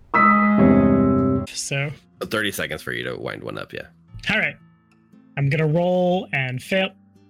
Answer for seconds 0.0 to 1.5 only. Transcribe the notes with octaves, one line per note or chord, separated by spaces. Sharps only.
G#3 D#6 E6 B6
E2 G2 C3 C#5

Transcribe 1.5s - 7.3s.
So thirty seconds for you to wind one up. Yeah. all right. I'm gonna roll and fail.